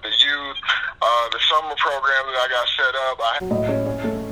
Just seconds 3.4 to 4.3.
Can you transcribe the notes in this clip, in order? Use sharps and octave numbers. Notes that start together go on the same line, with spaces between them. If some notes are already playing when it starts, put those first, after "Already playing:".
Already playing: F#3
A2 D#5
C#4
C#4
A3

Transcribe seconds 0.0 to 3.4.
the youth, uh, the summer program that I got set up. I